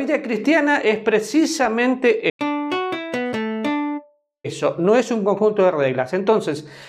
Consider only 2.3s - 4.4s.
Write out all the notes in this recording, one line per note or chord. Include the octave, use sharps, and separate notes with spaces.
D4
F#4
E4
B3
A3
D4